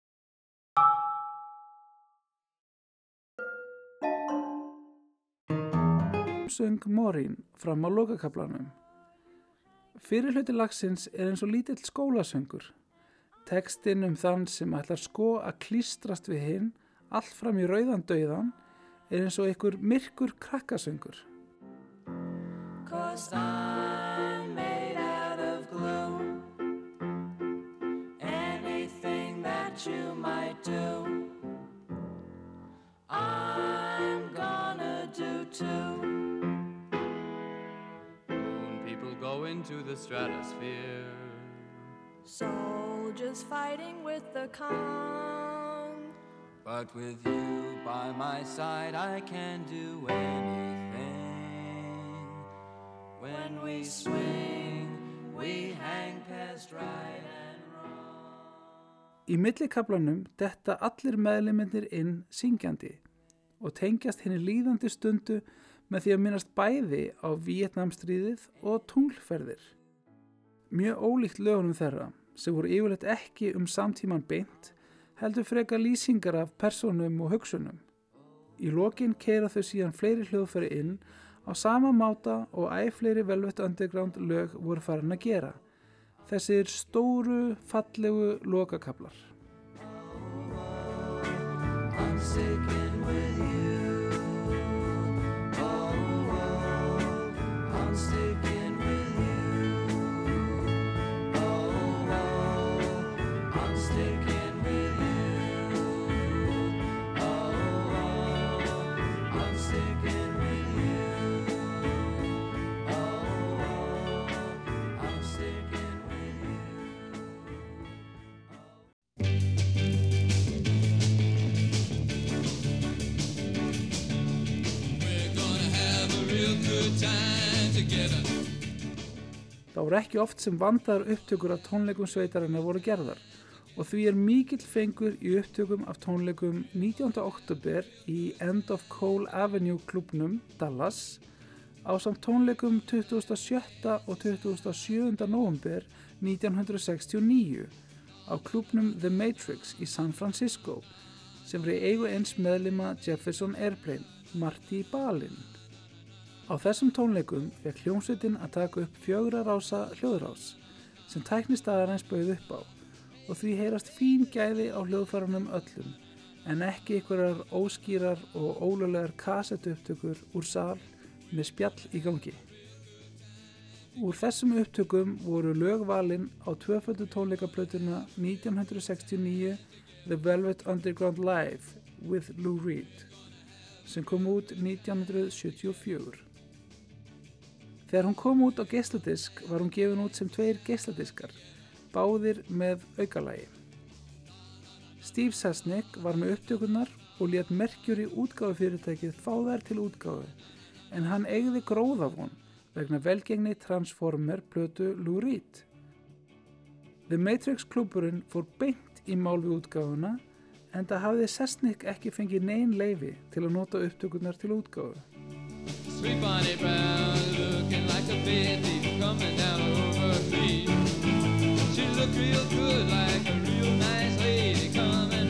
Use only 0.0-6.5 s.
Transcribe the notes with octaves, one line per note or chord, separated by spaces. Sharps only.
G#5 D6 E6
B4
D4 F#4 D#5 F5 A5
D4 C#5 C6
D#3
E2
G2
G#4
F4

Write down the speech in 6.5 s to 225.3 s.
söng Morín fram á lokakablanum. Fyrir hluti lagsins er eins og lítill skólasöngur. Tekstinn um þann sem ætlar sko að klístrast við hinn allt fram í rauðandauðan er eins og einhver myrkur krakkasöngur. Cause I'm made out of glue. Anything that you might do I'm gonna do too. Moon people go into the stratosphere. So Soldiers fighting with the Kong. But with you by my side, I can do anything. When we swing, we hang past right and wrong. Í millikablanum detta allir meðlimindir inn syngjandi og tengjast henni líðandi stundu með því að minnast bæði á Vietnamstríðið og tunglferðir. Mjög ólíkt lögunum þeirra sem voru yfirleitt ekki um samtíman beint heldur freka lýsingar af personum og hugsunum. Í lokin keira þau síðan fleiri hljóðfæri inn á sama máta og æg fleiri Velvet Underground lög voru farin að gera. Þessir stóru, fallegu lokakablar. Það voru ekki oft sem vandaðar upptökur af tónleikum sveitarinnar voru gerðar og því er mikill fengur í upptökum af tónleikum 19. oktober í End of Cole Avenue klubnum Dallas á samt tónleikum 27. og 27. november 1969 á klubnum The Matrix í San Francisco sem í eigu eins meðlima Jefferson Airplane, Marty Balin. Á þessum tónleikum fekk hljómsveitin að taka upp fjögra rása hljóðrás sem tæknistaðarins bauð upp á og því heyrast fín gæði á hljóðfærunum öllum en ekki einhverjar óskýrar og ólulegar kassettupptökur úr sal með spjall í gangi. Úr þessum upptökum voru lögvalin á tvöföldu tónleikaplötuna 1969 The Velvet Underground Live with Lou Reed sem kom út 1974. Þegar hún kom út á geisladisk var hún gefin út sem tveir geisladiskar, báðir með aukalagi. Steve Sesnick var með upptökunar og let Mercury útgáfufyrirtækið fá þær til útgáfu en hann eigði gróðafón vegna velgengni Transformer plötu Lou Reed. The Matrix klúburinn fór beint í mál við útgáfuna en það hafði Sesnick ekki fengið neyn leifi til að nota upptökunar til útgáfu. Sweet Bonnie Brown looking like a bed thief coming down over me. She looked real good like a real nice lady coming